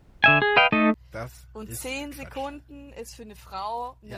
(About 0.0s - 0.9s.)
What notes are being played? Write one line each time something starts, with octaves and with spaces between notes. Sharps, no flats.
D3 E5 G#5
G#4
B4 D#5 F5 G5
A3 D#4 A4 D#5